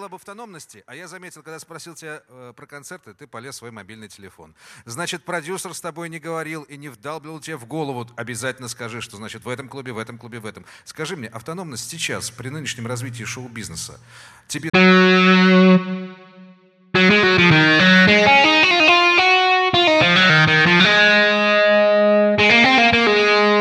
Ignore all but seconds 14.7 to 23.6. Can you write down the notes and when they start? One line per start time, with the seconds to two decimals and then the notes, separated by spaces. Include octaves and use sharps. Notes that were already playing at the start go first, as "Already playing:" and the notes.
14.74 F#3
16.96 F#3
17.10 G#3
17.23 F#3
17.38 F3
17.51 D#3
17.79 F#3
18.07 G#3
18.26 C#4
18.44 D#4
18.63 F#4
18.71 F4
18.80 D#4
18.88 F4
19.18 F#4
19.74 F4
19.87 D#4
20.01 F3
20.16 F#3
20.29 D#3
20.47 D#3
20.66 F3
20.80 F#3
20.84 G#3
22.39 G#3
22.50 A#3
22.65 C4
22.78 A#3
22.93 A#3
23.07 G#3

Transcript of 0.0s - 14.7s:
об автономности, а я заметил, когда спросил тебя э, про концерты, ты полез в свой мобильный телефон. Значит, продюсер с тобой не говорил и не вдалбливал тебе в голову. Обязательно скажи, что значит в этом клубе, в этом клубе, в этом. Скажи мне, автономность сейчас, при нынешнем развитии шоу-бизнеса, тебе